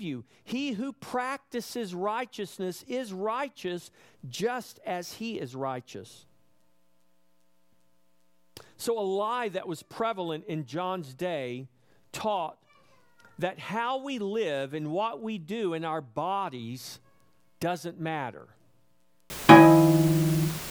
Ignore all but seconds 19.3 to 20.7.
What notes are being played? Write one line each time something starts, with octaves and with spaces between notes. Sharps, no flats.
D#3 F3 E4 D#5 G#5 B5